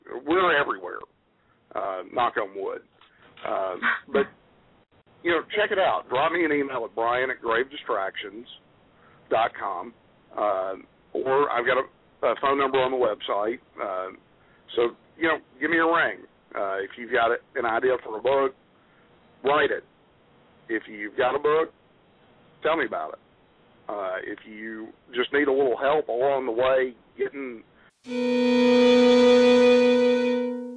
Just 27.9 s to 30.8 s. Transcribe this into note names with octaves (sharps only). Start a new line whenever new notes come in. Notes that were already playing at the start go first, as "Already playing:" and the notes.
B3 A#4 B4